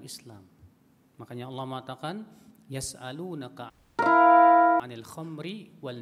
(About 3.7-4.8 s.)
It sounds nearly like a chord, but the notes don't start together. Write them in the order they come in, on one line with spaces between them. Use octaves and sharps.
A#4 F5 E4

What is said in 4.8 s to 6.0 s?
'anil khamri wal